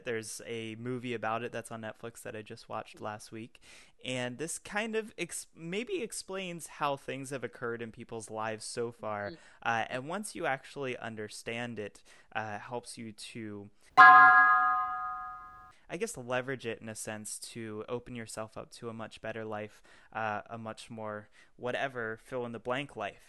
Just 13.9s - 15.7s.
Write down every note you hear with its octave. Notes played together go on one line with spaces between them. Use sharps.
F#5 C6 D#6 F6 G#6